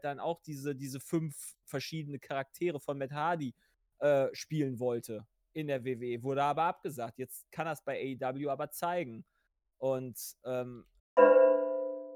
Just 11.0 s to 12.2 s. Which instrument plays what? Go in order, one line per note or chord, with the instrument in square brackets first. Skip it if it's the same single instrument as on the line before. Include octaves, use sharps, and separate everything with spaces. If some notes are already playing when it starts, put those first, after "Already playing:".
[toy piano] D4 G4 B4 C5 E5 B5